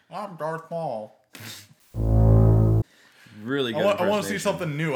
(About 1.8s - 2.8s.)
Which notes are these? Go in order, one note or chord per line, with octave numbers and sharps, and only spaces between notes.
A1